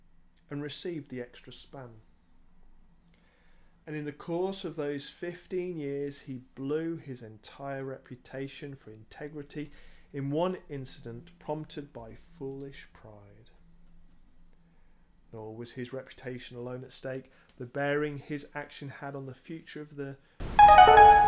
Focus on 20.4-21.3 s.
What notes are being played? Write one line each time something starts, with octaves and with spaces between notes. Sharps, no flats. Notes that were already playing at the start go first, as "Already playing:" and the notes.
G#5
D#5
F#5
A4
G#5